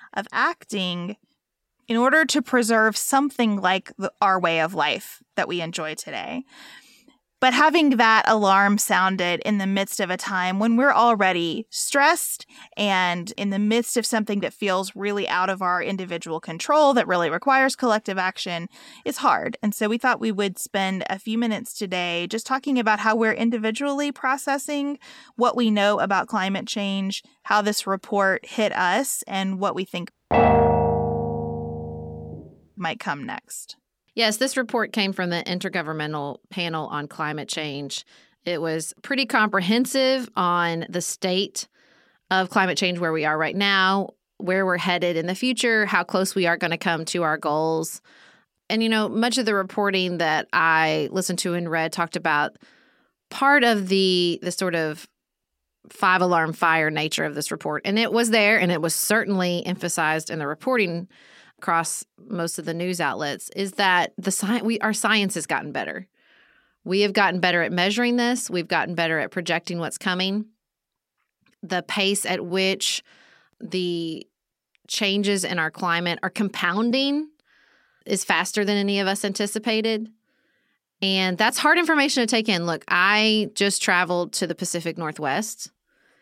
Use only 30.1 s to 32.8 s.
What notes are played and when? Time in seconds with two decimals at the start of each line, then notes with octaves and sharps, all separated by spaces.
30.31 D#2 G#2 E5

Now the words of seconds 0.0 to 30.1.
of acting in order to preserve something like the, our way of life that we enjoy today. But having that alarm sounded in the midst of a time when we're already stressed and in the midst of something that feels really out of our individual control, that really requires collective action, is hard. And so we thought we would spend a few minutes today just talking about how we're individually processing what we know about climate change, how this report hit us, and what we think